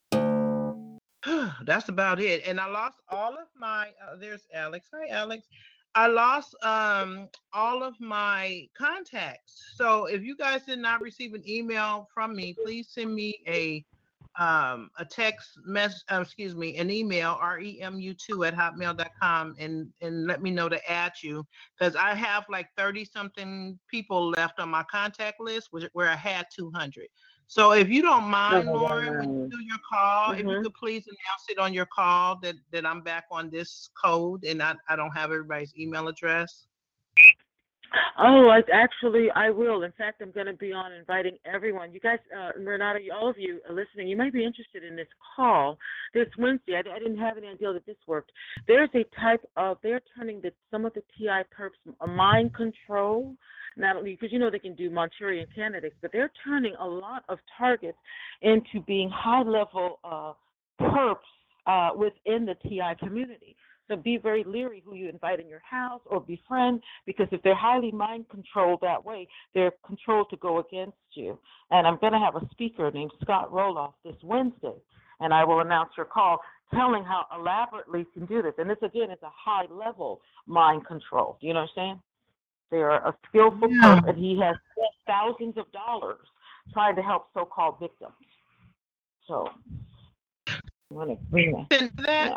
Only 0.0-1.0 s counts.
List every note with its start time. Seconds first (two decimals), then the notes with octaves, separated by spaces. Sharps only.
0.12 D2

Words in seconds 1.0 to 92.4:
that's about it. And I lost all of my. Uh, there's Alex. Hi, Alex. I lost um all of my contacts. So if you guys did not receive an email from me, please send me a um a text mess uh, excuse me an email remu2 at hotmail.com and and let me know to add you because i have like 30 something people left on my contact list which, where i had 200 so if you don't mind Oh, lauren when you do your call if you Mhm. could please announce it on your call that that i'm back on this code and i, I don't have everybody's email address Oh, I actually I will. In fact, I'm going to be on inviting everyone. You guys, uh, Renata, all of you listening. You might be interested in this call this Wednesday. I, I didn't have any idea that this worked. There's a type of they're turning the some of the TI perps a mind control. Only because you know they can do Manchurian candidates, but they're turning a lot of targets into being high level uh, perps uh, within the TI community. So be very leery who you invite in your house or befriend because if they're highly mind controlled that way, they're controlled to go against you. And I'm going to have a speaker named Scott Roloff this Wednesday, and I will announce your call telling how elaborately you can do this. And this again is a high level mind control. Do you know what I'm saying? They are a skillful Yeah. perp, and he has spent thousands of dollars trying to help so-called victims. So, I'm gonna bring that. Send that.